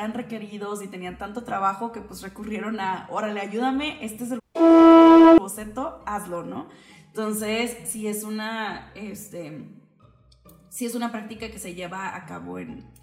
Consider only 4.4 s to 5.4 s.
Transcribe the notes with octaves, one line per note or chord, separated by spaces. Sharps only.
E4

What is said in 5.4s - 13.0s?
boceto, hazlo, ¿no? Entonces, sí es una, este, sí es una práctica que se lleva a cabo en,